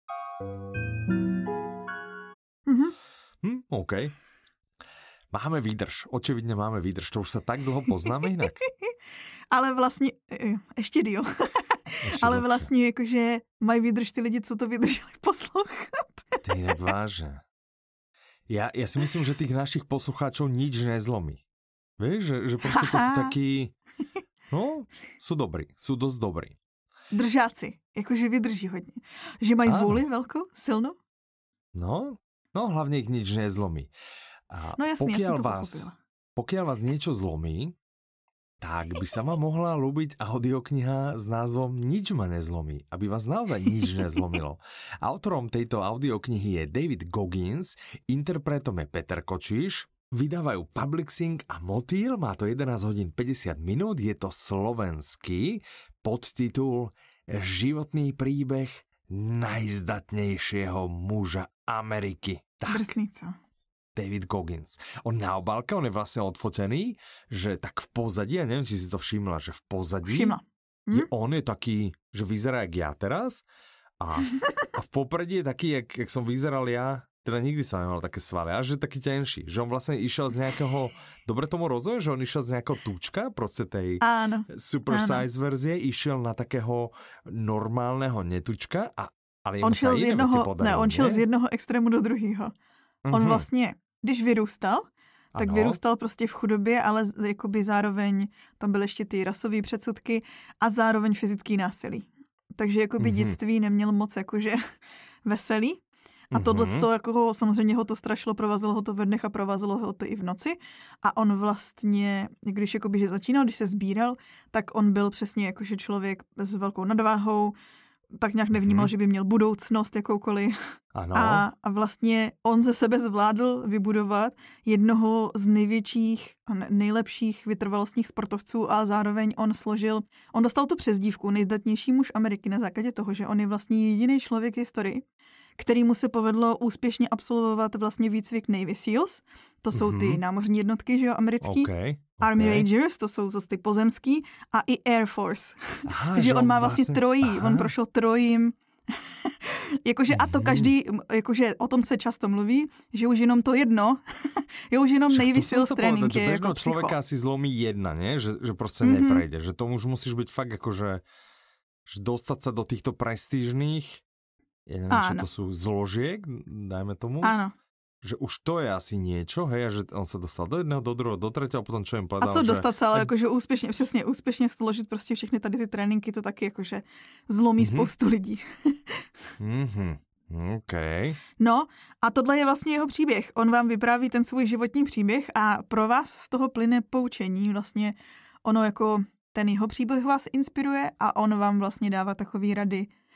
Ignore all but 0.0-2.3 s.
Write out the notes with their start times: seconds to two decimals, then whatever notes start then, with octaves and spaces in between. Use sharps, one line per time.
0.08 F5 G5 C#6 D#6
0.40 G2 B4
0.74 E2 A2 G6 D#7
1.08 F#3 B3 E4 F6 A6
1.46 G#4 F5 G#5 B5
1.87 C#6 F6 F#6 G#6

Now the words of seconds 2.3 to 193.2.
Mhm. Hm, OK. Máme výdrž, očividně máme výdrž, to už se tak dlouho poznáme jinak. Ale vlastně, eh, ještě díl. Ještě Ale vlastně jakože mají výdrž ty lidi, co to vydrželi poslouchat. To je jinak vážně. Ja, ja si myslím, že tých našich poslucháčov nič nezlomí. Vieš, že, že prostě to sú takí, no, sú dobrí, sú dosť dobrí. Držáci, jakože vydrží hodně. Že mají vůli velkou, silnou? No, no hlavně ich nič nezlomí. A no jasně, pokiaľ vás, pokiaľ vás niečo zlomí, tak by sa mohla ľúbiť audiokniha s názvom Nič ma nezlomí, aby vás naozaj nič nezlomilo. Autorom tejto audioknihy je David Goggins, interpretom je Peter Kočíš, vydávajú Publixing a Motýl, má to 11 hodín 50 minút, je to slovenský podtitul Životný príbeh najzdatnejšieho muža Ameriky. Tak. Drsnica. David Goggins. On na obálke, on je vlastne odfotený, že tak v pozadí, ja neviem, či si to všimla, že v pozadí Všimla. Hm? Je, on je taký, že vyzerá jak ja teraz a, a v popredí je taký, jak, jak som vyzeral ja, teda nikdy som nemal také svaly, a že taký tenší, že on vlastne išiel z nejakého, dobre tomu rozumiem, že on išiel z nejakého tučka, proste tej áno, super áno. size verzie, išiel na takého normálneho netučka a ale on šel z jednoho, ne, on šel z jednoho extrému do druhého. On mm-hmm. vlastně když vyrůstal, tak ano. vyrůstal prostě v chudobě, ale jakoby zároveň tam byly ještě ty rasové předsudky a zároveň fyzický násilí. Takže jakoby mm-hmm. dětství neměl moc jakože veselý. A mm-hmm. tohle to jako ho, samozřejmě ho to strašilo, provazilo ho to ve dnech a provazilo ho to i v noci. A on vlastně, když jakoby, že začínal, když se sbíral, tak on byl přesně jakože člověk s velkou nadváhou, tak nějak nevnímal, hmm. že by měl budoucnost jakoukoliv. Ano. A, a vlastně on ze sebe zvládl vybudovat jednoho z největších a nejlepších vytrvalostních sportovců a zároveň on složil, on dostal tu přezdívku nejzdatnější muž Ameriky na základě toho, že on je vlastně jediný člověk v historii, který mu se povedlo úspěšně absolvovat vlastně výcvik Navy SEALs. To jsou mm-hmm. ty mhm. námořní jednotky, že jo, americký. Okay. Army Rangers, to jsou zase ty pozemský, a i Air Force. Aha, že on má vlastně, vlastně trojí, aha. on prošel trojím. jakože a to mhm. každý, jakože o tom se často mluví, že už jenom to jedno, je už jenom nejvysil trénink. Že jako člověka si zlomí jedna, ne? Že, že prostě mm-hmm. neprejde, že tomu už musíš být fakt jakože že dostat se do těchto prestížných, já nevím, čo to jsou zložiek, dajme tomu. Ano že už to je asi niečo, hej, a že on sa dostal do jedného, do druhého, do tretieho, a potom čo jim povedal, A co že... dostat se, ale jakože úspěšně, přesně, úspěšně složit prostě všechny tady ty tréninky, to taky jakože zlomí mm-hmm. spoustu lidí. mm-hmm. OK. No a tohle je vlastně jeho příběh. On vám vypráví ten svůj životní příběh a pro vás z toho plyne poučení. Vlastně ono jako ten jeho příběh vás inspiruje a on vám vlastně dává takové rady,